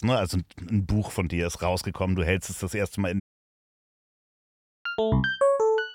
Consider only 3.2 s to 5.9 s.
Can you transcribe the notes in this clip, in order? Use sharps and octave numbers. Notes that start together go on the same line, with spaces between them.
F6
A3
C2
G6
C#5
A4
F#6